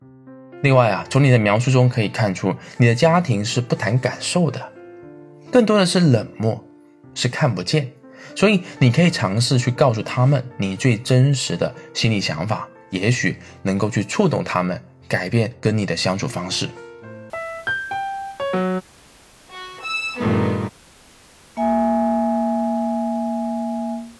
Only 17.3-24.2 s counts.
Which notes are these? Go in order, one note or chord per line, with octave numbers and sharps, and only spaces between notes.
E5
G6
G5
C#5
F#3
F#4
E6
G2 A#2 D#3 A3 B3
A#3 E5 G#5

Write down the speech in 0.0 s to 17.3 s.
另外啊，从你的描述中可以看出，你的家庭是不谈感受的，更多的是冷漠，是看不见。所以你可以尝试去告诉他们你最真实的心理想法。也许能够去触动他们，改变跟你的相处方式。